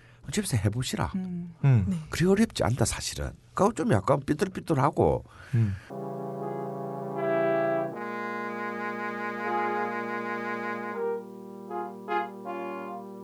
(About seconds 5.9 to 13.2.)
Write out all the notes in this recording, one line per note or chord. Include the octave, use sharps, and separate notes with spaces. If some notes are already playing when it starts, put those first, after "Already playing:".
Already playing: C#3 E3 G3
F4 G#4
E4 G4
A#2 G#3
F4 G#4
A#2 G3 G4 A#4
F4 G#4
F4 G#4
C#4 F4